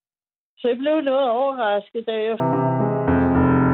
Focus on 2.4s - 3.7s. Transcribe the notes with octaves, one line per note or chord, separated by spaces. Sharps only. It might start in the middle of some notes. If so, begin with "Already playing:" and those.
Already playing: C3 E3
C3
G#3
F2
F1